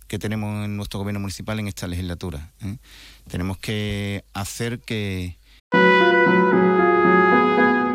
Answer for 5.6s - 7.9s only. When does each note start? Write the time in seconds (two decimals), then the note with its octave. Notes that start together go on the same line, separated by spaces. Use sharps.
5.73 F#3 B4
6.00 F4
6.13 B4
6.26 F#3
6.53 F#3 G#4
6.78 F4
7.05 F#3
7.31 B3
7.57 B3